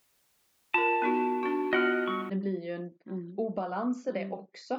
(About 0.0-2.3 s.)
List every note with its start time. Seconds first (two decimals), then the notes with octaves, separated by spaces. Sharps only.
0.74 F4 A#4 A5
1.02 B3 D#4 F#4
1.43 D4 F#4
1.73 B3 F4 F#4 D#5 F#5 F6
2.08 G3 C#6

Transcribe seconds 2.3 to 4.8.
det blir ju en Mm. obalans i det Mm. också.